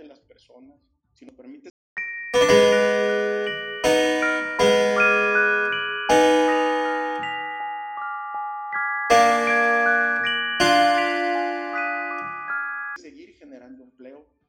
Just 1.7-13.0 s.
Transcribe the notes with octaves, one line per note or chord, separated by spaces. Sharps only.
A#6 D7
B3 D6
D4
G#3 B3
F#6 A#6 D7 F7
F#6
A#6 D7 F#7
B3 D#4 B5
F6 A#6 D7
G#3 B3 B5
D6 F6 G#6 D#7
F#6
D7 F#7
B3 D#4 G#5
D#6 A#6 F7
F6
B6 F7
G#5
D6 F6
G#5
D6 F6 G#6 B6
A#3 D4 D6
G#6 D7
F#6
A#6 D7 F#7
D4 F4 F#6
B6 D7 F7
G#5
D#6 F#6 B6 D#7
D6
F6 G#6